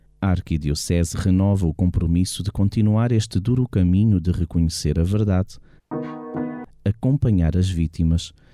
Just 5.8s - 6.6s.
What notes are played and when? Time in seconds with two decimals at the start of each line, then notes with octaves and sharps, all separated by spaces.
5.91 D#3 B3 D#4
6.34 D#3 B3 D#4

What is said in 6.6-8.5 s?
acompanhar as vítimas,